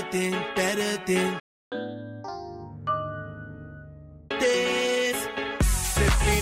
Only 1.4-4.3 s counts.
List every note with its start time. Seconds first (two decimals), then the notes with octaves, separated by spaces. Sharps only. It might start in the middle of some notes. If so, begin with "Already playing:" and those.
1.72 A2 B3 D4 G6
2.24 G#1 D#2 D3 F4 G4 A#5
2.87 D#5 D6 D#6 F#6